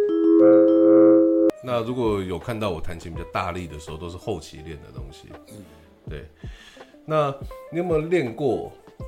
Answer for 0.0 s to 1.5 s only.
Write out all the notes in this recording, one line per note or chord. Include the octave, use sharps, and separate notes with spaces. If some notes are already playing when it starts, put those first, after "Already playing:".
Already playing: G#4
E4
E4
C5
G#4
E4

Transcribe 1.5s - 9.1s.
那如果有看到我弹琴比较大力的时候，都是后期练的东西。嗯，对。那你有没有练过？